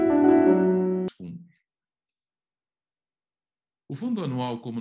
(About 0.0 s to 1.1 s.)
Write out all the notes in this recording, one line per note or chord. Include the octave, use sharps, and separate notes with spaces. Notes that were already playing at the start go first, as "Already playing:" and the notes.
Already playing: E4 F#4
D4
F#4
E4
F#3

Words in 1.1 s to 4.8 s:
fundos. O fundo anual, como